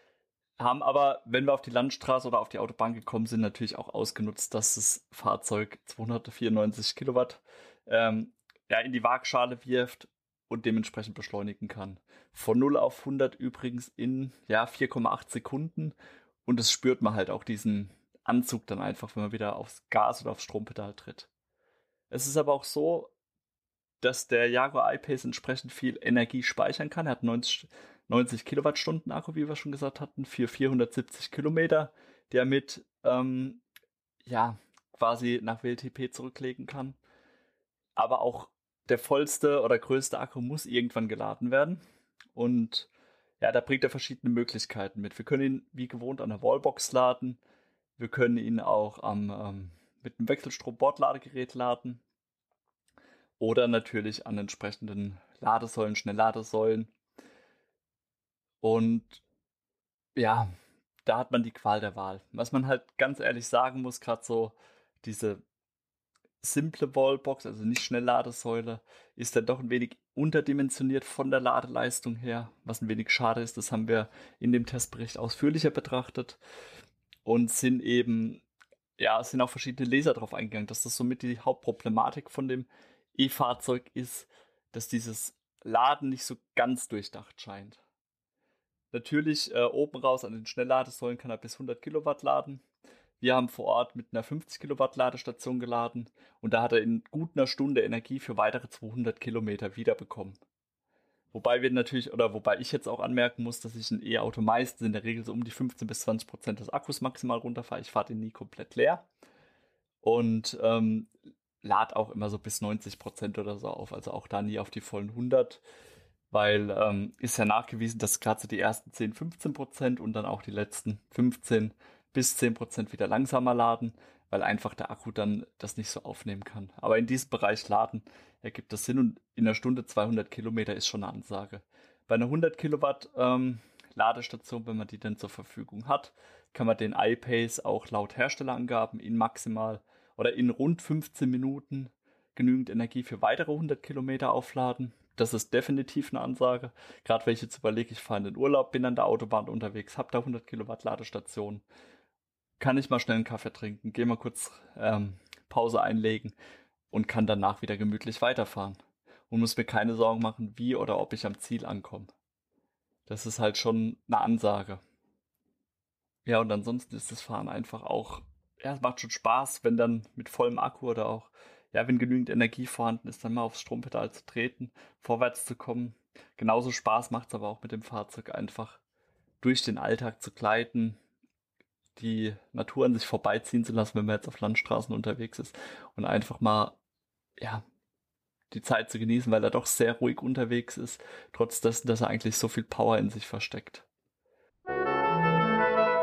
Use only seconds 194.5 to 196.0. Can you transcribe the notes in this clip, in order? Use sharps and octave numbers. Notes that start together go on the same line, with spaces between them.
C#2 F#4
C#3 A4
E3 A4
C#2 A4
A3 A4
A3 B4
A3 E5
B4